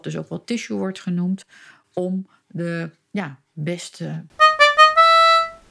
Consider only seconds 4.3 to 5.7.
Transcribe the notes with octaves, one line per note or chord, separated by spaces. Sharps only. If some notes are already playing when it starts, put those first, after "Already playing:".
D#5
D5
D#5
E5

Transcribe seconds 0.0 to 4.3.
dus ook wel tissue wordt genoemd, om de ja, beste